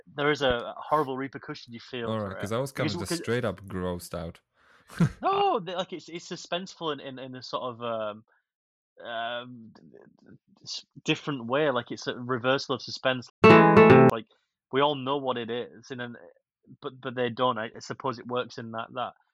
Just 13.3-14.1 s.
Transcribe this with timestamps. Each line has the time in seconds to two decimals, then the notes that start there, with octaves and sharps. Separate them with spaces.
13.44 A3
13.49 E3 G#3
13.77 A3
13.90 C3